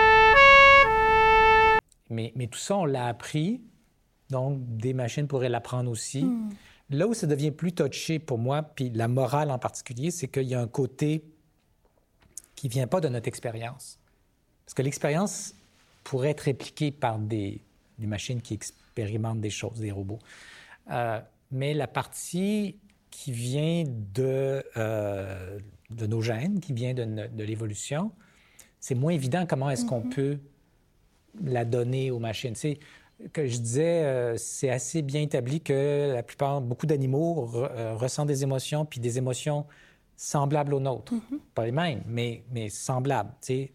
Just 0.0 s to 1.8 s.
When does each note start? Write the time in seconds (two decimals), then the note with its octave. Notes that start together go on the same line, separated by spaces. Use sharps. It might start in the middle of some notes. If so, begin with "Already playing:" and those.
Already playing: A4
0.35 C#5
0.85 A4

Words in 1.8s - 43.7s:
mais, mais, tout ça, on l'a appris. Donc, des machines pourraient l'apprendre aussi. Mm. Là où ça devient plus touché pour moi, puis la morale en particulier, c'est qu'il y a un côté qui vient pas de notre expérience. Parce que l'expérience pourrait être répliqué par des, des, machines qui expérimentent des choses, des robots. Euh, mais la partie qui vient de, euh, de nos gènes, qui vient de, de l'évolution, c'est moins évident comment est-ce qu'on mm-hmm. peut la donner aux machines. Que je disais, euh, c'est assez bien établi que la plupart, beaucoup d'animaux ressentent des émotions, puis des émotions semblables aux nôtres. Mm-hmm. Pas les mêmes, mais, mais semblables.